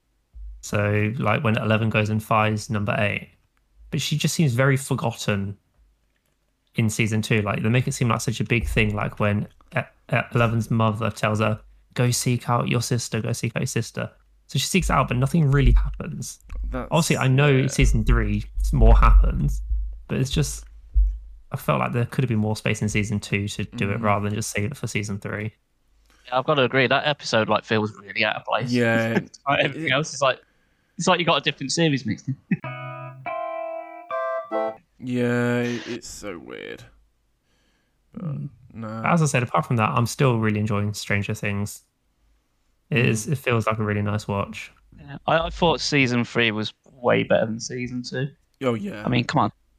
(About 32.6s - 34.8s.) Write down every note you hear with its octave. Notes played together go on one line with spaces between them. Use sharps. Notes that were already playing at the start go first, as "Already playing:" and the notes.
C3 E4 D#5 F#5
E4 E5 F5 G5 C6
C5 E5 D6
A3 E4 C5 E5 G5